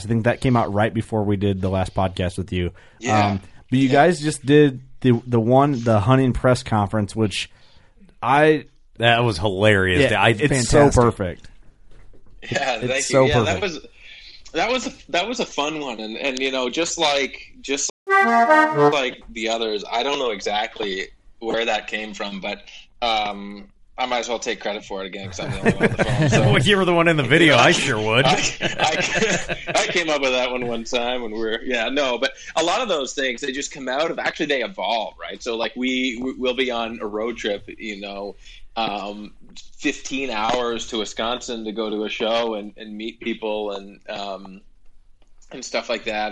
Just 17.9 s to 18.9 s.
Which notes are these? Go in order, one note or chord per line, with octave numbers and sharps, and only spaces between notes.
G4
A#3
D#4
D3